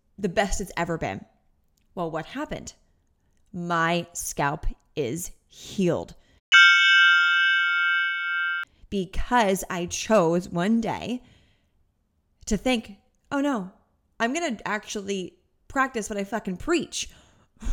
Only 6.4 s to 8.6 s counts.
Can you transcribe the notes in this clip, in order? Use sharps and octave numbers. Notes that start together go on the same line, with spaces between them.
F6 G6 C#7 E7 F#7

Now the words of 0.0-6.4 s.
the best it's ever been. Well, what happened? My scalp is healed